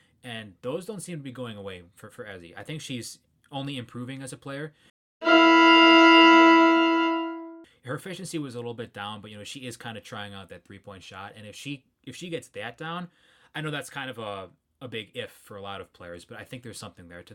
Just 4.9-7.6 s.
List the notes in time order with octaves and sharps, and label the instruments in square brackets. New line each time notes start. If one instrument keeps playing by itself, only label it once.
[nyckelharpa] E4 F5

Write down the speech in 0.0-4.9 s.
and those don't seem to be going away for for Ezi. I think she's only improving as a player.